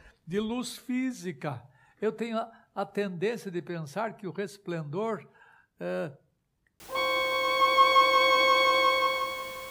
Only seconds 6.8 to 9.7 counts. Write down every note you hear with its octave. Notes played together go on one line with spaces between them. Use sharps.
C5 C#6